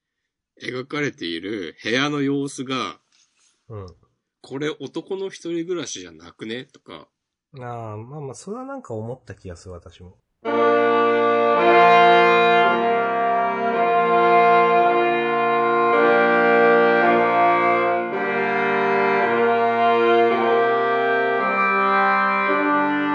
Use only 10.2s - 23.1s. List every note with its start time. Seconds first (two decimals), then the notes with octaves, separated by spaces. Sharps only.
10.44 A#2 A#3 D4
11.54 F3 A#3 F4
12.64 C3 G3 A#3
13.73 F3 A#3 F4
14.82 D3 A#3 F4
15.92 F3 A#3 D4 G4
17.01 A#2 F3 A#3 D4
18.11 D3 G3 A#3
19.21 A#2 A#3 F4
20.30 C3 A#3 G4
21.40 G3 C4 G4
22.49 D3 G3 D4